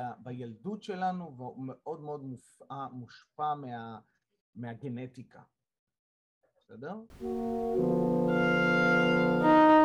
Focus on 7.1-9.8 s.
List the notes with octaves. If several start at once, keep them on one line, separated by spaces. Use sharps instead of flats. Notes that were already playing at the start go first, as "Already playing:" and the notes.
A#3 F#4
D3 F3 B3
F5
D#4